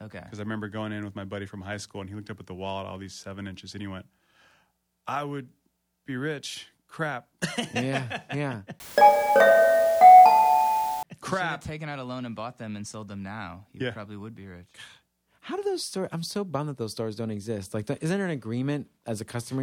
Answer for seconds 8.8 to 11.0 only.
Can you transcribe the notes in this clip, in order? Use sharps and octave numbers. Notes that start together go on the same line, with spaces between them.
D5 G#5
C#5 E5
F#5
A5